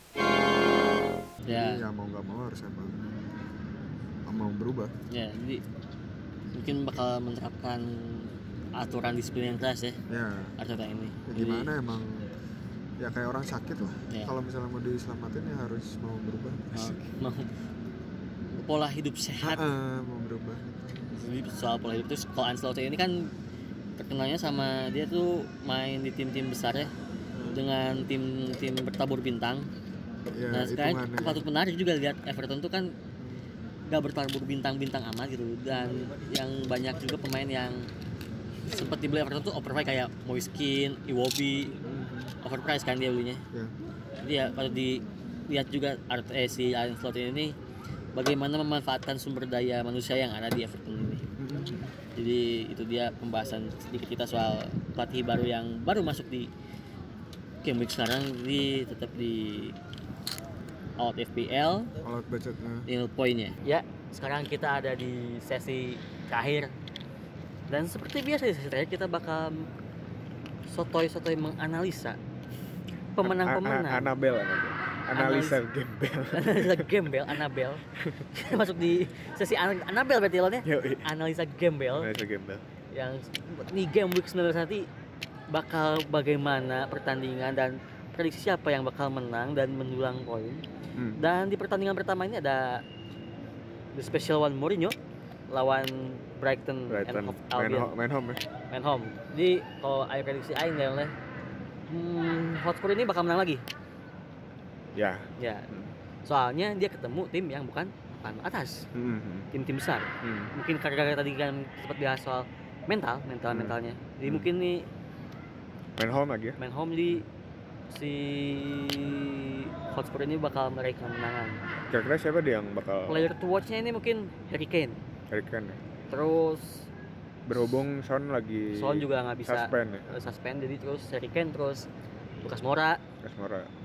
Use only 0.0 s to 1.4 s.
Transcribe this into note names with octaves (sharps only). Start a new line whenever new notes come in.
F1 C3 G#3 C#4 F4 G#4 C#6 G6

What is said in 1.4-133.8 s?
Jadi Ya. ya mau nggak mau harus emang mau berubah. Ya jadi mungkin bakal menerapkan aturan disiplin yang keras ya. Ya, Arteta ini. Ya Jadi, gimana emang? Ya kayak orang sakit lah. Ya. kalau misalnya mau diselamatin ya harus mau berubah. Mau, mau pola hidup sehat. Ah, mau berubah. Jadi soal pola hidup terus kalau Ancelotti ini kan terkenalnya sama dia tuh main di tim-tim besar ya. Dengan tim-tim bertabur bintang. Ya nah sekarang hitungannya. patut menarik juga lihat Everton tuh kan gak bertabur bintang-bintang amat gitu. Dan yang banyak juga pemain yang sempat dibeli Everton tuh overpriced kayak Moiskin, Iwobi, overpriced kan dia belinya. ya Jadi ya kalau dilihat juga art eh, si Ancelotti ini bagaimana memanfaatkan sumber daya manusia yang ada di Everton ini. Jadi itu dia pembahasan sedikit kita soal pelatih baru yang baru masuk di game week sekarang jadi tetap di out FPL kalau budgetnya nil poinnya. Ya, sekarang kita ada di sesi terakhir. Dan seperti biasa di sesi terakhir kita bakal sotoy-sotoy menganalisa pemenang-pemenang. Anabel analisa gembel. Analisa gembel Anabel masuk di sesi An- Anabel berarti lo analisa gembel. Analisa gembel. Yang di game week 19 nanti bakal bagaimana pertandingan dan prediksi siapa yang bakal menang dan mendulang poin. Hmm. dan di pertandingan pertama ini ada the special one Mourinho lawan Brighton, Brighton. And main, Albion main home ya? Main home. Jadi kalau ayo prediksi aing deh oleh hmm, Hotspur ini bakal menang lagi? Ya. Ya. Soalnya dia ketemu tim yang bukan papan atas. Hmm, tim-tim besar. Hmm. mungkin karena tadi kan sempat bahas soal mental mental Hmm. mentalnya. Jadi Hmm. mungkin nih main home lagi ya? Main home di si Hotspur ini bakal meraih kemenangan. Kira-kira siapa dia yang bakal player to watch-nya ini mungkin Harry Kane Harry Kane ya? Terus berhubung Son lagi Son juga nggak bisa suspend ya? Eh, suspend jadi terus Harry Kane terus Lukas Moura. Kasmora